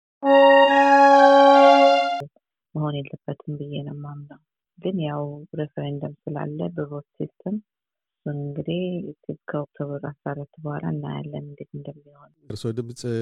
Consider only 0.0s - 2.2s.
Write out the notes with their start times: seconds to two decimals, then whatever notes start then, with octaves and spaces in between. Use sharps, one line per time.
0.24 C#4 A#5
0.66 C#4 G#5
1.08 G5
1.51 F5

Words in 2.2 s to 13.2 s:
መሆን የለበትም ብዬ ነው የማምነው። ግን ያው ሬፈረንደም ስላለ በ vote system እሱን እንግዲህ ከ October አስራ አራት በኋላ እናያለን እንዴት እንደሚሆን። እርስዎ ድምፅ